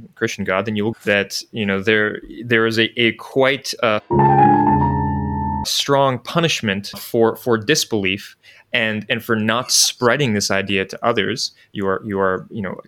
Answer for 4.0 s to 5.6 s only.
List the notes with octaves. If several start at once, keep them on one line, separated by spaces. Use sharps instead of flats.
C#2 C#3 F3 A3 A#5
A5
G5
G#2 F3 A3 D4 G#5
A5
E1 E2 C#3 A5
A#5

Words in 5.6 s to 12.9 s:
strong punishment for for disbelief and and for not spreading this idea to others you are you are you know